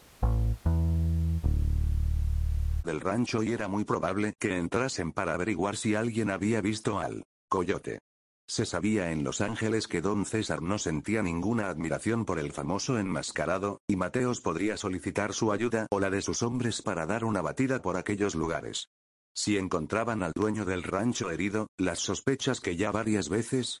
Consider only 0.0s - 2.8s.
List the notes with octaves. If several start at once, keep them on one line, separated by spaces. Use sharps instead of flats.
A1
E2
D1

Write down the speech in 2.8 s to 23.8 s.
del rancho y era muy probable que entrasen para averiguar si alguien había visto al coyote. Se sabía en Los Ángeles que don César no sentía ninguna admiración por el famoso enmascarado, y Mateos podría solicitar su ayuda o la de sus hombres para dar una batida por aquellos lugares. Si encontraban al dueño del rancho herido, las sospechas que ya varias veces